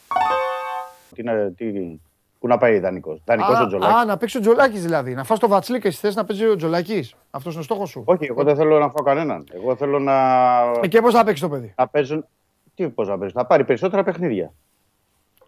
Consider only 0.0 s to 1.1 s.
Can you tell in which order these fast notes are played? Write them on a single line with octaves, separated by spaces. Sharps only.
C#6 F#5 A5 D#6 C5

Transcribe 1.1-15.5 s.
Τι, τι, πού να πάει ιδανικός. Ιδανικός ο Τζολάκης. Α, να παίξει ο Τζολάκης δηλαδή. Να φας το Βατσλίκ και εσύ θες να παίζει ο Τζολάκης. Αυτός είναι ο στόχος σου. Όχι, εγώ δεν θέλω να φάω κανέναν. Εγώ θέλω να. Ε, και πώς θα παίξει το παιδί; Να παίζουν. Τι πώς να παίζει. Θα πάρει περισσότερα παιχνίδια.